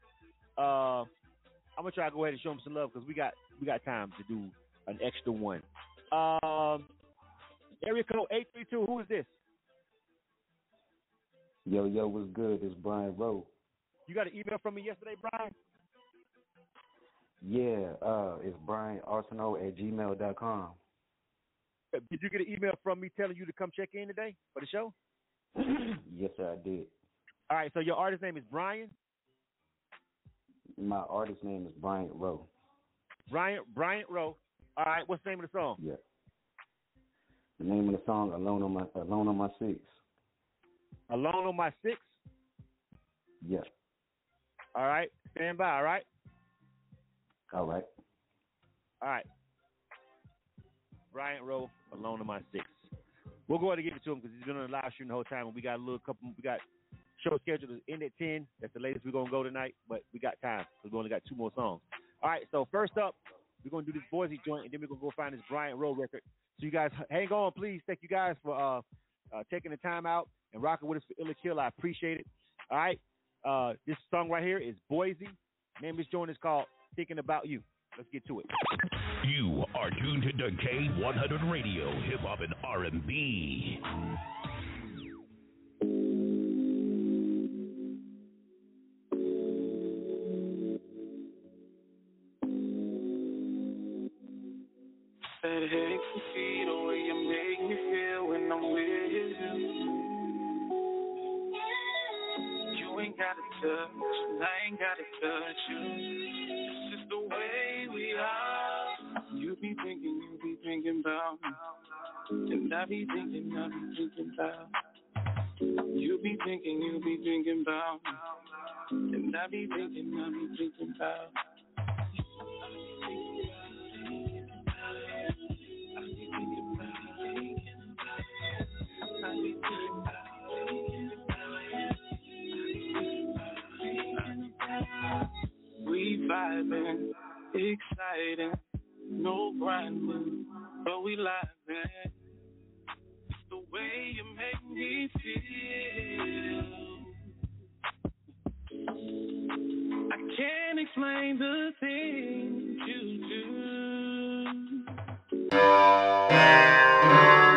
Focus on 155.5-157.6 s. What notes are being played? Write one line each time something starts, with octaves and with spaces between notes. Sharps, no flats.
G2
C3 D#3
D#3
D3 F#3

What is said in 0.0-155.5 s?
Uh, I'm gonna try to go ahead and show them some love because we got we got time to do an extra one. Um, area code eight three two. Who is this? Yo, yo, what's good? It's Brian Rowe. You got an email from me yesterday, Brian? Yeah, uh, it's Brian Arsenal at gmail dot com. Did you get an email from me telling you to come check in today for the show? yes, sir, I did. All right, so your artist name is Brian? My artist name is Bryant Rowe. Bryant Bryant Rowe. All right, what's the name of the song? Yeah. The name of the song, Alone on My Alone on My Six. Alone on My Six? Yeah. All right. Stand by, all right? All right. All right. Bryant Rowe, Alone on My Six. We'll go ahead and give it to him because he's been on the live stream the whole time. And we got a little couple. We got show scheduled to end at ten. That's the latest we're gonna go tonight, but we got time because we only got two more songs. All right. So first up, we're gonna do this Boise joint, and then we're gonna go find this Bryant Rowe record. So you guys hang on, please. Thank you guys for uh, uh, taking the time out and rocking with us for Ill or Kill. I appreciate it. All right. Uh, this song right here is Boise. Name of this joint is called Thinking About You. Let's get to it. You are tuned to K100 Radio, Hip Hop and R&B. Said hey to see the way you make me feel when I'm with you. You ain't gotta touch, and I ain't gotta touch you. It's just the way we are. You be thinking, you be thinking about me. And I be thinking, I be thinking about You be thinking, you be thinking about me. And I be thinking, I be thinking about We vibing, exciting, no grinding, but we livin'. The way you make me feel. I can't explain the things you do.